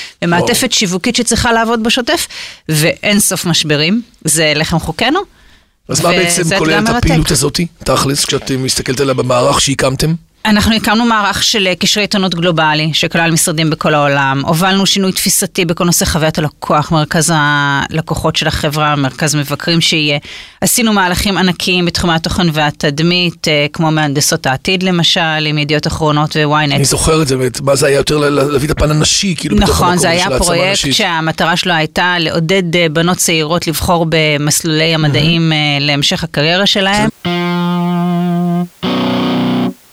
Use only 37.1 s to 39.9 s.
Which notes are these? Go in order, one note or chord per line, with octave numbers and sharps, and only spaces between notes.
F3
F#3 B3 C#4